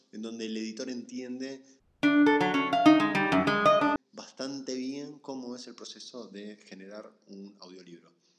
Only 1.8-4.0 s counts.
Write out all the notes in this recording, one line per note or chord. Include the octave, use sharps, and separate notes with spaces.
D4
A4
F#3
C#4
F5
D#4
G#3
G3
F#2
G#3
D#5
D4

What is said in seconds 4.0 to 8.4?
bastante bien cómo es el proceso de generar un audiolibro.